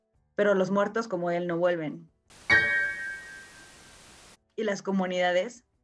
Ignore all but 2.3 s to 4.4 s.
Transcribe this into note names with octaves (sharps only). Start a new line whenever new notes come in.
G6 G#6 A#6 C#7